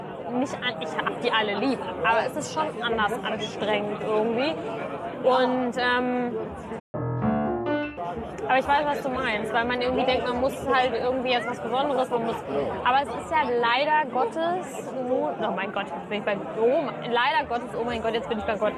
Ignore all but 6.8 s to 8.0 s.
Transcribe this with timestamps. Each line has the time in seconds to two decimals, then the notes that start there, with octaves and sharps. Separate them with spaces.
6.94 E1
7.22 D2
7.45 A#2
7.66 D4
7.83 E7